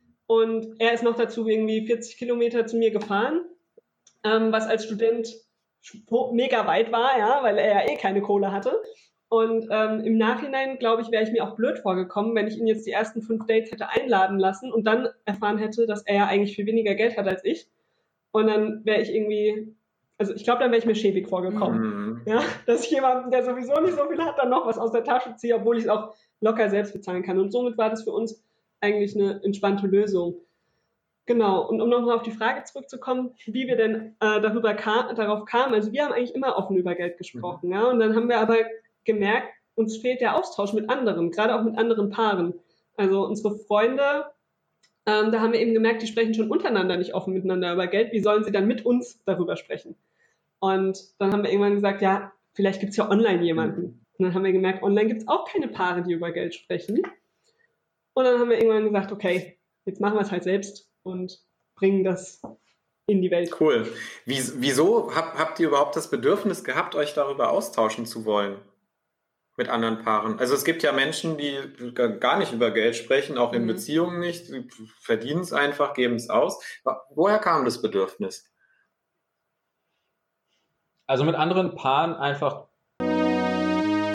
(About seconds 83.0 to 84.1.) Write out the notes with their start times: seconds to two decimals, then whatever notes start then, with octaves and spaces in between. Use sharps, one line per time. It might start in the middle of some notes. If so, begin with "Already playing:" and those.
Already playing: F#2 F#3 B3 D#4
83.82 G#2 G#3